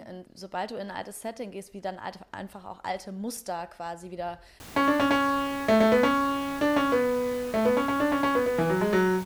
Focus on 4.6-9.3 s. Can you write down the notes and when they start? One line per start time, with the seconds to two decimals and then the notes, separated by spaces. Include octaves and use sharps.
4.76 C#4
4.88 D4
5.00 C#4
5.11 C#4
5.68 A3
5.80 A3
5.92 B3
6.03 C#4
6.61 D4
6.76 C#4
6.92 B3
7.54 A3
7.65 B3
7.77 C#4
7.88 C#4
8.00 D4
8.12 C#4
8.23 C#4
8.35 B3
8.46 B3
8.58 E3
8.70 F#3
8.81 G#3
8.93 F#3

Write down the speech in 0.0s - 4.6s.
Und sobald du in ein altes Setting gehst, wie dann alte, einfach auch alte Muster quasi wieder,